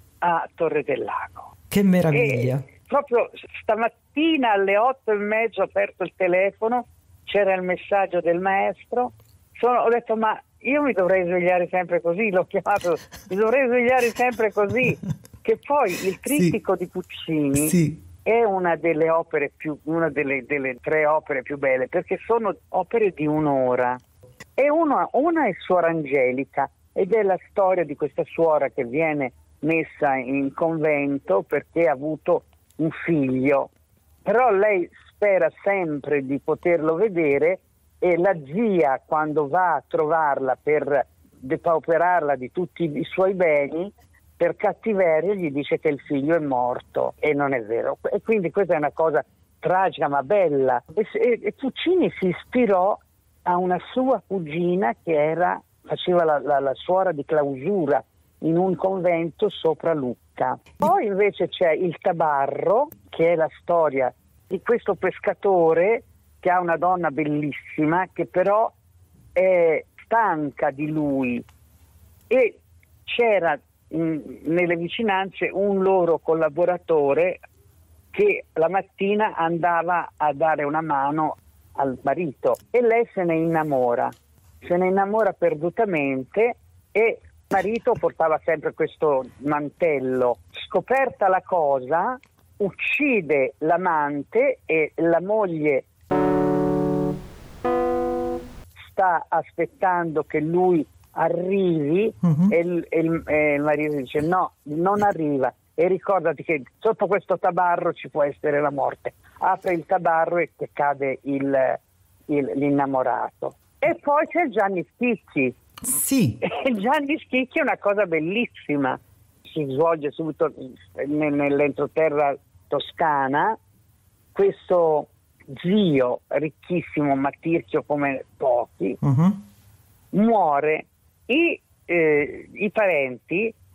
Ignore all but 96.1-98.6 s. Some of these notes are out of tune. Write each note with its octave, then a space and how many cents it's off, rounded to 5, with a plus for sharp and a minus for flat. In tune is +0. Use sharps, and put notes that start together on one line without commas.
D3 +0 F#3 +5
B3 +0 F4 -25